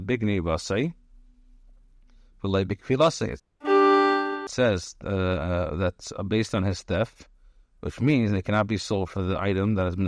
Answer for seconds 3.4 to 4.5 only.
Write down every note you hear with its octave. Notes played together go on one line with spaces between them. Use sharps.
D4 G4